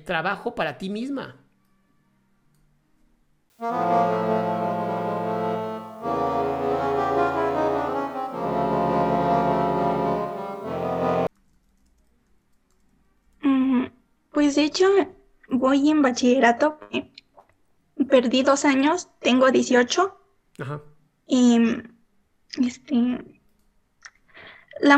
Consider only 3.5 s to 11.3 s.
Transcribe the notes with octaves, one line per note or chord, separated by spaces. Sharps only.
A#3
A2 F3 B3
A#3
A3
A3
A3
G3
G#3
G#3
G3
G#3
A3
E2 C#3 E3 A#3
B3
C4
C#4
G4
F4
E4
D#4
D4
C4
C#4
C4
D2 C#3 F3 A#3
G#3
A3
G#3
G#3
A3
A3
A#3
A3
G3
G#3
G3
F2 C3 D#3 A3
B3
B3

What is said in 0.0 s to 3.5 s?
trabajo para ti misma.